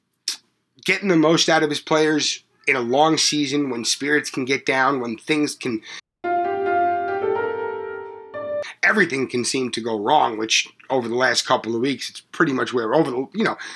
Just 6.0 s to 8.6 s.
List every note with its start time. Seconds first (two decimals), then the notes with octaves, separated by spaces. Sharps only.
6.24 F4
6.44 G4
6.66 F4
7.08 G4
7.22 A4
7.35 A#4
8.34 D5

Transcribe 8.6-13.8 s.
everything can seem to go wrong, which over the last couple of weeks, it's pretty much where, over the, you know,